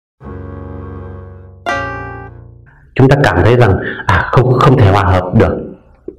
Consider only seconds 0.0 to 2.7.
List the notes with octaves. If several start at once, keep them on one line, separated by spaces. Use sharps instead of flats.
C#2 F#2
A#1 F2 C#4 G4 F5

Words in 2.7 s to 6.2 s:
chúng ta cảm thấy rằng à không không thể hòa hợp được.